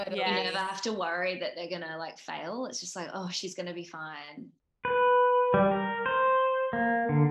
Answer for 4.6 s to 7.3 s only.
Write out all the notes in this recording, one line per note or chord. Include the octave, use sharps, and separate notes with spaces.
B4
G3
A#4
C5
A#3
D3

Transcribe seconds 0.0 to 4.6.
Totally. Yeah. You never have to worry that they're gonna like fail. It's just like, oh, she's gonna be fine.